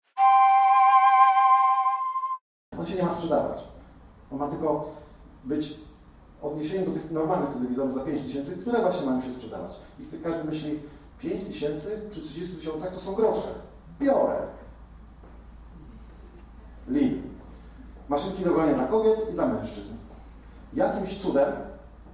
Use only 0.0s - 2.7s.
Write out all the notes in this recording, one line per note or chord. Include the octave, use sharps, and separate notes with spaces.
G5 C6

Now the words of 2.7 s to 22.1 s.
On się nie ma sprzedawać. On ma tylko być odniesieniem do tych normalnych telewizorów za 5 tysięcy, które właśnie mają się sprzedawać. I każdy myśli, 5 tysięcy przy 30 tysiącach to są grosze. Biorę. Lin. Maszynki do golenia dla kobiet i dla mężczyzn. Jakimś cudem